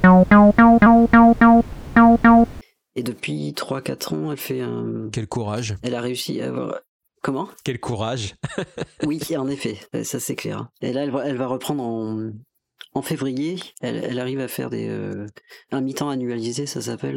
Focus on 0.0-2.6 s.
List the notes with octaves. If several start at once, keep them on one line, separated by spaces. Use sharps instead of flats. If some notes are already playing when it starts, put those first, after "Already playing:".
F#3
G#3
A#3
G#3
A#3
A#3
A#3
A#3
A#3